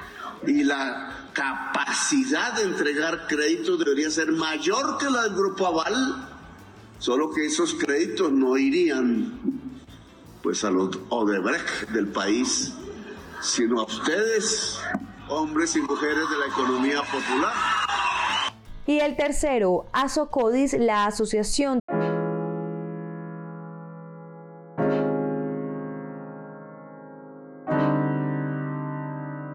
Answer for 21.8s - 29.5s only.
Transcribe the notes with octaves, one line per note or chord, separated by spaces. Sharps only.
E3 G#3 C#4 F4
C3 D#3 G#3 C#4 F4
D3 G3 C4 D#4 F#4